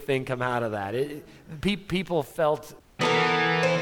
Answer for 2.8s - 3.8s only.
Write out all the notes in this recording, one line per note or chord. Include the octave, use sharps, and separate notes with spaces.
E3 B3 A4 A#4
C5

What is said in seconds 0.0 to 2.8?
thing come out of that? It, pe- people felt